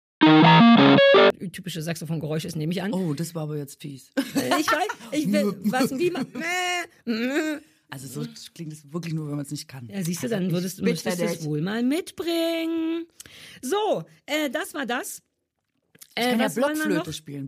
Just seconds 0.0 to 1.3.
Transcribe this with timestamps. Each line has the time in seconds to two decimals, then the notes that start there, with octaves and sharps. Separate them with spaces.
0.23 D#3 D#4
0.42 E3 F5 A#5
0.60 A#3
0.78 G2 C#3 G#3 C#4
0.98 C#5
1.14 G4 A4 D5